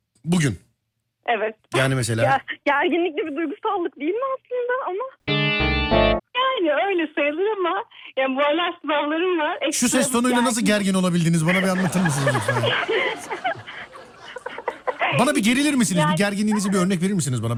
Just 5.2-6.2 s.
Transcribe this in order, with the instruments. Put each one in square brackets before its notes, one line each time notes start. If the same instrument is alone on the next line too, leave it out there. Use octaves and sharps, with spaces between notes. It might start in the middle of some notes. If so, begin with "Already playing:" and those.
[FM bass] D3 [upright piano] G#3 [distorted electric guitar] D4
[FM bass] C2 [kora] D#3 A3
[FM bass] G#1 [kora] F3 C#4 A4 [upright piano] A3 D#5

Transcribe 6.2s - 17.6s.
Yani öyle sayılır ama yani bu aralar sınavlarım var. şu Ekstra ses tonuyla gergin- nasıl gergin olabildiniz bana bir anlatır mısınız lütfen? bana bir gerilir misiniz? Bir Yani- gerginliğinizi bir örnek verir misiniz bana?